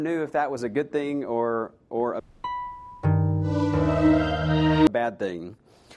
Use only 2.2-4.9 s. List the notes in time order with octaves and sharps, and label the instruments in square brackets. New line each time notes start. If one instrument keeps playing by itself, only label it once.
[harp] B5
G2 D#3
[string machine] D4 B4
[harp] D#2 [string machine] D#4 E5
[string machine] F5 G6
D#3 D#4 A#5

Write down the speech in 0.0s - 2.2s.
knew if that was a good thing or, or a